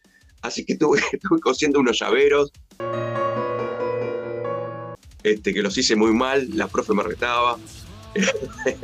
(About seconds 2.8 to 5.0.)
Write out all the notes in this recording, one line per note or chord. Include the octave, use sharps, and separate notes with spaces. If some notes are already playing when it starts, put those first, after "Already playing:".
Already playing: A#2 C#5
A#2 D#5
A#2 C#5
A#2 B4
A#2 A#4
A#2 B4
A#2 A#4
A#2 B4
E3 C#5
E3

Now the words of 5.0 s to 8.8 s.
este, que los hice muy mal, la profe me retaba.